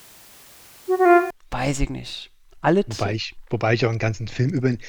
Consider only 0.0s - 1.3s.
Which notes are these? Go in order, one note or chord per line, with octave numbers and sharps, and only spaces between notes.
F#4
F#4
F4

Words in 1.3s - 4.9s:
Weiß ich nicht. Alle wobei ich, wobei ich auch einen ganzen Film über,